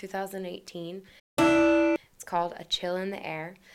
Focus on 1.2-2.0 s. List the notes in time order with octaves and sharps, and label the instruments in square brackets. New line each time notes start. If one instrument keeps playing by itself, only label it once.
[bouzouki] D4 [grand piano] E4